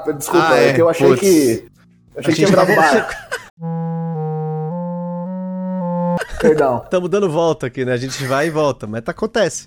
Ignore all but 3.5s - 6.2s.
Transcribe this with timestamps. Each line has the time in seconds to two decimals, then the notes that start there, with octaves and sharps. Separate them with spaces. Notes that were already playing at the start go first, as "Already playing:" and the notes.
3.60 E3
4.15 D#3
4.71 F3
5.25 F#3
5.81 F3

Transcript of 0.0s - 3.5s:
Desculpa, ah, é, é que eu achei Puts. que. Eu achei que tinha virado bar.